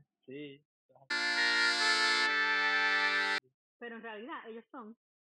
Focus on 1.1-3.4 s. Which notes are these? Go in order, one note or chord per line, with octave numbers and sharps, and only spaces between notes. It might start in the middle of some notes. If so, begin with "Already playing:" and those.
Already playing: A#3 D4 F4
A#4
A4
G3 D4 G4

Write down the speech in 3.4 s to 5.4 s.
pero en realidad ellos son